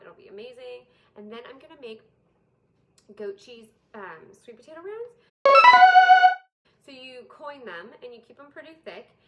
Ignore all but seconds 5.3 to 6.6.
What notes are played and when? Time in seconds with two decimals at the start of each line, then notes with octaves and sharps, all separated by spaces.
5.46 C#5
5.55 E6
5.64 B5
5.73 F#5